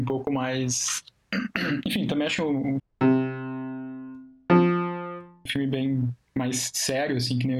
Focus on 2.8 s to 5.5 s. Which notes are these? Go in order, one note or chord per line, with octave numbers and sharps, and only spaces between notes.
C3
F3